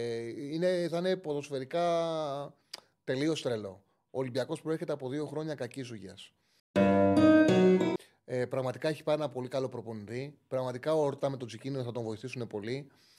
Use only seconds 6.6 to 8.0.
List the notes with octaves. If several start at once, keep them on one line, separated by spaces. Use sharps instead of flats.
G2
D#4
F#3
E4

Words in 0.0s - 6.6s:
είναι, θα είναι ποδοσφαιρικά τελείως τρελό. Ο Ολυμπιακός προέρχεται από δύο χρόνια κακής ζουγιάς.